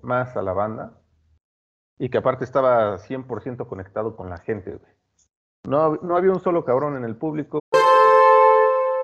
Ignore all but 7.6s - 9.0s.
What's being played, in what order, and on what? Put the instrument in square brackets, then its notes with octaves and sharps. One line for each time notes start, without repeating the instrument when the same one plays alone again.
[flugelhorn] A4 [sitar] C5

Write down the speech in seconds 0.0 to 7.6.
más a la banda y que aparte estaba 100% conectado con la gente, güey. No, no había un solo cabrón en el público,